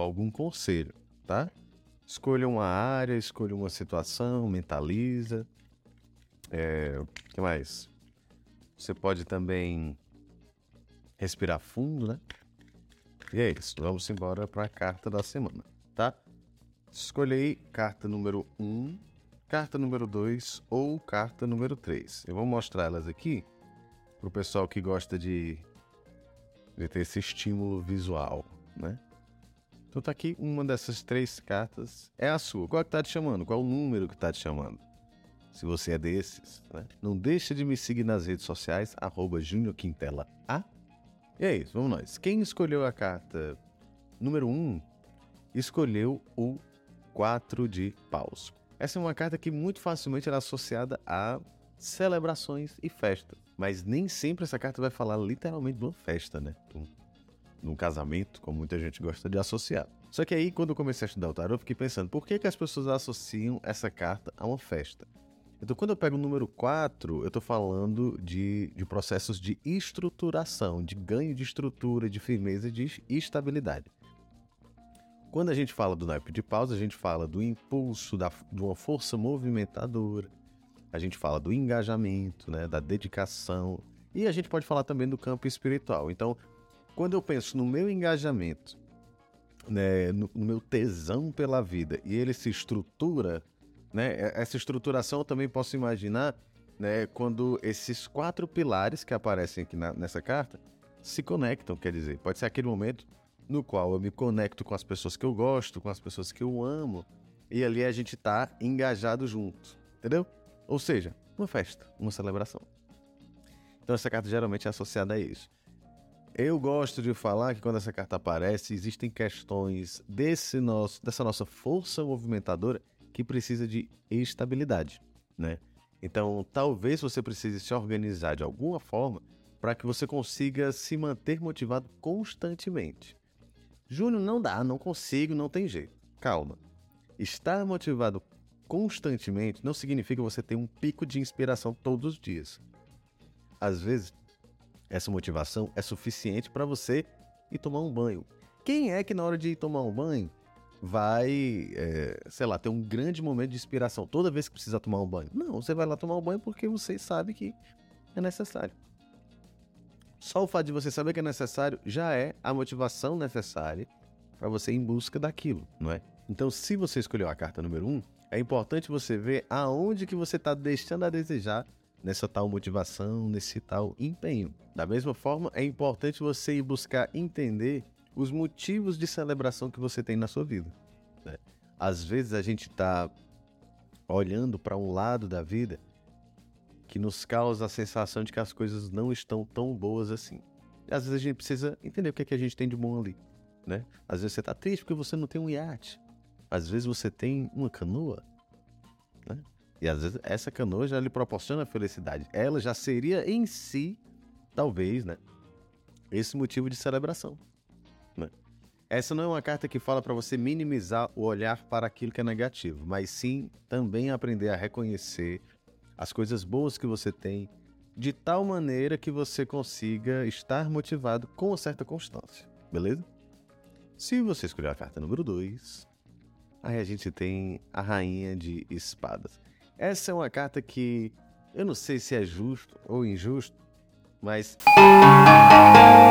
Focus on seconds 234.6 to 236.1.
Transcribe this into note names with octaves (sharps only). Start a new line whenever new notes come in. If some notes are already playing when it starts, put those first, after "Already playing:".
G#5
G3 A5
C#3
G#2 G#5
G#2 A5
G#5
A#3 A5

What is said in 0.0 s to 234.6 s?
algum conselho, tá? Escolha uma área, escolha uma situação, mentaliza. É, o que mais? Você pode também respirar fundo, né? E é isso, vamos embora para a carta da semana, tá? Escolhi carta número 1, carta número 2 ou carta número 3. Eu vou mostrar elas aqui pro pessoal que gosta de, de ter esse estímulo visual, né? Então tá aqui uma dessas três cartas. É a sua. Qual é que tá te chamando? Qual é o número que tá te chamando? Se você é desses, né? Não deixa de me seguir nas redes sociais, arroba Quintela A. E é isso, vamos nós. Quem escolheu a carta número 1 um, escolheu o 4 de paus. Essa é uma carta que muito facilmente é associada a celebrações e festas. Mas nem sempre essa carta vai falar literalmente de uma festa, né? De um casamento, como muita gente gosta de associar. Só que aí, quando eu comecei a estudar o tarot, eu fiquei pensando, por que, que as pessoas associam essa carta a uma festa? Então, quando eu pego o número 4, eu estou falando de, de processos de estruturação, de ganho de estrutura, de firmeza, de estabilidade. Quando a gente fala do naipe de pausa, a gente fala do impulso, da, de uma força movimentadora, a gente fala do engajamento, né, da dedicação, e a gente pode falar também do campo espiritual. Então, quando eu penso no meu engajamento, né, no, no meu tesão pela vida, e ele se estrutura, né, essa estruturação eu também posso imaginar né, quando esses quatro pilares que aparecem aqui na, nessa carta se conectam, quer dizer, pode ser aquele momento no qual eu me conecto com as pessoas que eu gosto, com as pessoas que eu amo, e ali a gente tá engajado junto, entendeu? Ou seja, uma festa, uma celebração. Então essa carta geralmente é associada a isso. Eu gosto de falar que quando essa carta aparece, existem questões desse nosso, dessa nossa força movimentadora que precisa de estabilidade, né? Então, talvez você precise se organizar de alguma forma para que você consiga se manter motivado constantemente. Júnior, não dá, não consigo, não tem jeito. Calma. Estar motivado constantemente não significa você ter um pico de inspiração todos os dias. Às vezes, essa motivação é suficiente para você ir tomar um banho. Quem é que na hora de ir tomar um banho vai, é, sei lá, ter um grande momento de inspiração toda vez que precisa tomar um banho? Não, você vai lá tomar um banho porque você sabe que é necessário. Só o fato de você saber que é necessário já é a motivação necessária para você ir em busca daquilo, não é? Então, se você escolheu a carta número 1, um, é importante você ver aonde que você está deixando a desejar nessa tal motivação, nesse tal empenho. Da mesma forma, é importante você ir buscar entender os motivos de celebração que você tem na sua vida. Né? Às vezes a gente está olhando para um lado da vida que nos causa a sensação de que as coisas não estão tão boas assim. Às vezes a gente precisa entender o que, é que a gente tem de bom ali. Né? Às vezes você está triste porque você não tem um iate. Às vezes você tem uma canoa, né? E às vezes essa canoa já lhe proporciona felicidade. Ela já seria em si, talvez, né? Esse motivo de celebração. Né? Essa não é uma carta que fala para você minimizar o olhar para aquilo que é negativo, mas sim também aprender a reconhecer as coisas boas que você tem, de tal maneira que você consiga estar motivado com certa constância, beleza? Se você escolher a carta número 2, Aí a gente tem a Rainha de Espadas. Essa é uma carta que eu não sei se é justo ou injusto, mas